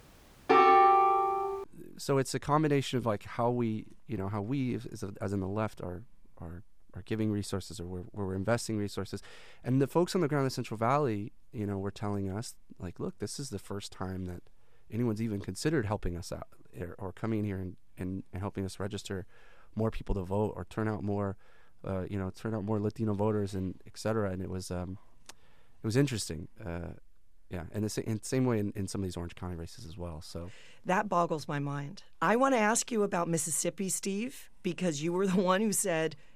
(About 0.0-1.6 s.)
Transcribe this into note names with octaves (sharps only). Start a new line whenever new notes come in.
F#4 G4 A4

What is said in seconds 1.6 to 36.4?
So it's a combination of like how we, you know, how we as, as in the left are are are giving resources or we're, we're investing resources. And the folks on the ground in the Central Valley, you know, were telling us, like, look, this is the first time that anyone's even considered helping us out or, or coming in here and, and, and, helping us register more people to vote or turn out more, uh, you know, turn out more Latino voters and et cetera. And it was, um, it was interesting. Uh, yeah, and the same, same way in, in some of these Orange County races as well. So that boggles my mind. I want to ask you about Mississippi, Steve, because you were the one who said